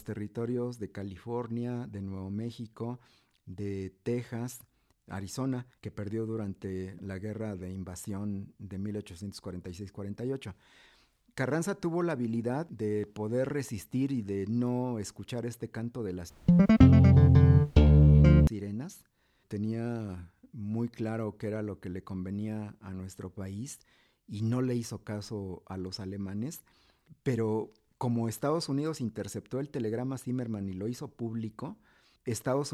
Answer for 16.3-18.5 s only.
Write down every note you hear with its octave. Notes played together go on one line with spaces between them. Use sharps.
F3
G3
A3
F2 C3 C4
A3
G3
D3
D3
D2 D3
F3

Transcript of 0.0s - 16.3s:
territorios de California, de Nuevo México, de Texas, Arizona, que perdió durante la guerra de invasión de 1846-48. Carranza tuvo la habilidad de poder resistir y de no escuchar este canto de las